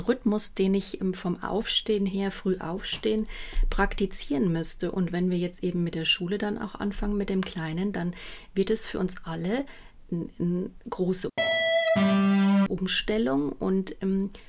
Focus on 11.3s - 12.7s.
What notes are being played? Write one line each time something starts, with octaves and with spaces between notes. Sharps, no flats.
E5
G3